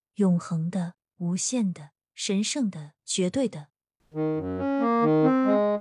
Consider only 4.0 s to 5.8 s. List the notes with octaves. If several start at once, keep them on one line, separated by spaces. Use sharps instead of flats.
D#3
F#2
C#4
A#3
D#3
C4
G#3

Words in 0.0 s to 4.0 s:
永恒的、无限的、神圣的、绝对的。